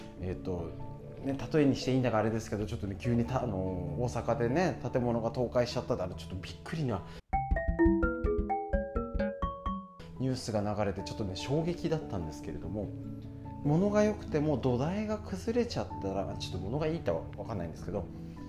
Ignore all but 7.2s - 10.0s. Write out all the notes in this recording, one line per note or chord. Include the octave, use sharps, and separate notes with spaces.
C#3 G5
D#3
E5
E3
E4
G3
A#3 B4
A#3 G#4
G#3
G5
G#3 C#5
A#3 A#4
A#3
G#3 C#5
E3 C#6
G3 C#6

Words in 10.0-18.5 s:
ニュースが流れてちょっとね衝撃だったんですけれども物が良くても土台が崩れちゃったらちょっと物がいいとは分かんないんですけど